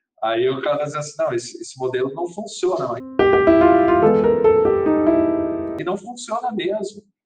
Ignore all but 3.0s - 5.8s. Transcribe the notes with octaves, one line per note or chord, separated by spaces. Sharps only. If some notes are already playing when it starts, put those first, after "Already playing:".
Already playing: C4
G4
G4
E4
F4
F4
E3 G#3 B3 A4
A#4
A4
G4
D#4
E4